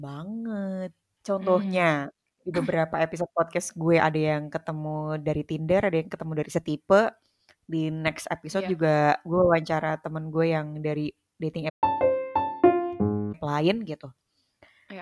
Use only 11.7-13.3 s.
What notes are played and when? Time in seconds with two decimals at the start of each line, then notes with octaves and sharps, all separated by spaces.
11.83 A5
12.01 C5
12.35 A5
12.64 F4
13.00 G#2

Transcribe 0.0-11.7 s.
banget. Contohnya di beberapa episode podcast gue ada yang ketemu dari Tinder, ada yang ketemu dari setipe. Di next episode Iya. juga gue wawancara temen gue yang dari dating